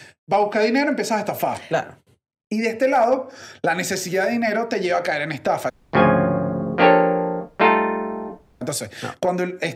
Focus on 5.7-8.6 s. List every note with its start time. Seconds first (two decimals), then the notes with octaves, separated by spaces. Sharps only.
5.93 G#1 D2 C#3 F3 C#4 G#5
6.78 F3 A#3 D4 G4 A4 C#5
7.60 G3 A3 D#4 F4 A4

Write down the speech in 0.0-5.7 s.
Va a buscar dinero, empiezas a estafar. Claro. Y de este lado, la necesidad de dinero te lleva a caer en estafa.